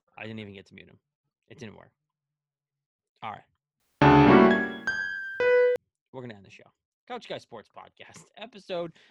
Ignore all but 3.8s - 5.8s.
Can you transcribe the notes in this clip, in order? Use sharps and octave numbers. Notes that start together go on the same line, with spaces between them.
D2 C#3 D4 A5
G3 A3 A#3 C#4 E4 F#4
G#6
G6
B4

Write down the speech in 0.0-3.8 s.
I didn't even get to mute him. It didn't work. All right,